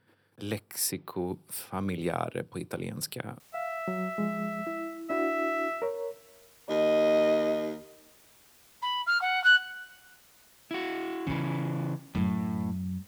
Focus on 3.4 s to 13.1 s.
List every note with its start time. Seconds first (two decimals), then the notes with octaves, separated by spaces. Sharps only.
3.54 E5 F5
3.88 F#3
4.18 F3 G#3
4.67 E4
5.10 D4 E4 F#4 E5
5.82 A#4 C#5
6.70 D#2 D#5
8.82 B5
9.06 F6
9.21 F#5
9.44 F#6
10.71 E4 F#4
11.27 C#3 E3 C#4 F4
12.15 F#2 A2 F#3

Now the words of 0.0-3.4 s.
Lexico familiare på italienska.